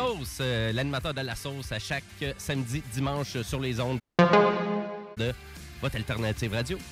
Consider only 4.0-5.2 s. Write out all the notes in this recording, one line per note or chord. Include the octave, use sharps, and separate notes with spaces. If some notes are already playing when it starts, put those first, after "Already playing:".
F3
G#3